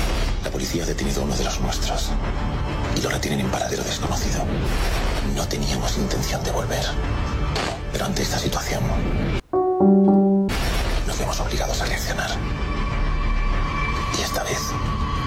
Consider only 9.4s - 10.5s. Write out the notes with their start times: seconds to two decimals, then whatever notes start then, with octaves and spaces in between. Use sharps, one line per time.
9.53 F#4
9.80 G3
10.08 G3